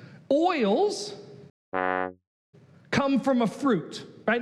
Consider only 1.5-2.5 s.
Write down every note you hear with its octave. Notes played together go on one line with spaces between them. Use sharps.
F#2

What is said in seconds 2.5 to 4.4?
come from a fruit, right?